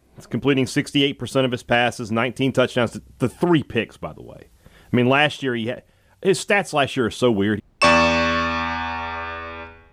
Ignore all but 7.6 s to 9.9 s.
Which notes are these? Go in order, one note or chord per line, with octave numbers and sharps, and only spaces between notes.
E2 D5 C#6 E7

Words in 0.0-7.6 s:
He's completing sixty eight percent of his passes, nineteen touchdowns, the three picks. By the way, I mean last year he had his stats last year are so weird.